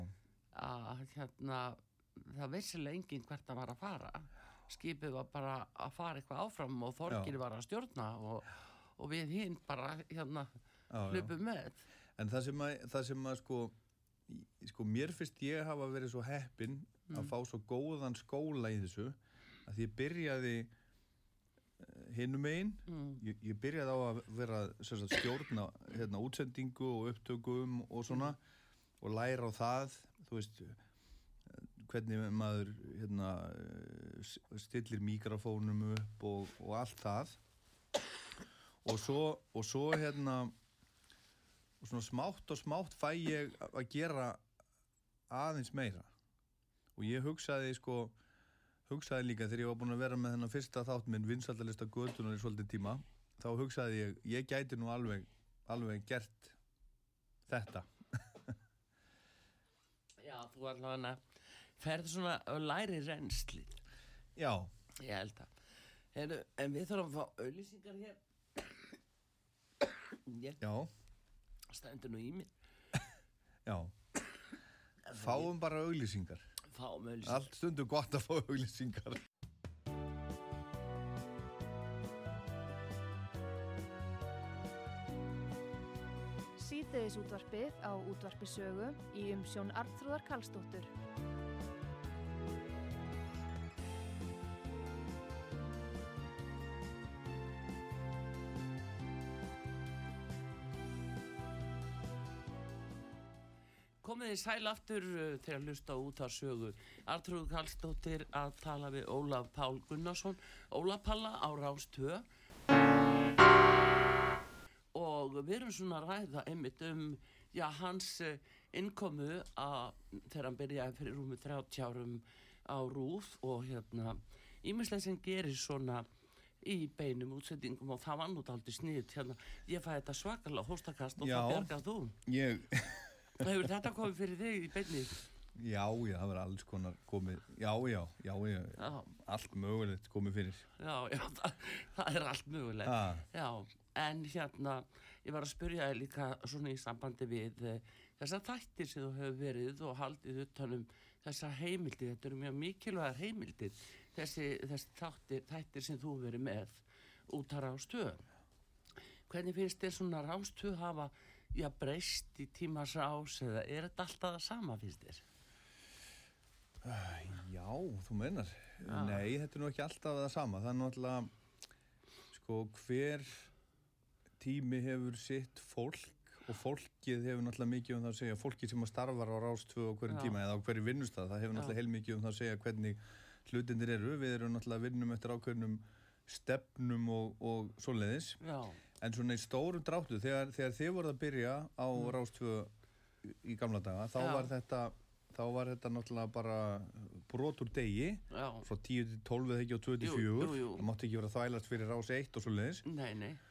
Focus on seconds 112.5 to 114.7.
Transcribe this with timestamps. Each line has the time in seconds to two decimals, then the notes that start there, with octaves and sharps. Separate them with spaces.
112.69 A#2 D3 C#4
113.38 C2 G2 F#4 G4 C6 F6